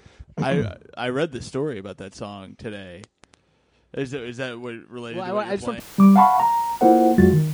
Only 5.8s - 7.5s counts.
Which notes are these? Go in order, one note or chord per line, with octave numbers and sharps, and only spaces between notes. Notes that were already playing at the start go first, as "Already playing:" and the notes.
G3 D6
F5 F#5 A5 B5 C#6
A#5
A#3 E4 F4 A4 C5 F#5
F2 F#3 G#3 F4 F#4 A6
D#3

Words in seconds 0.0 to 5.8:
I I read the story about that song today is that, is that what related Well, to I, what I you're just want to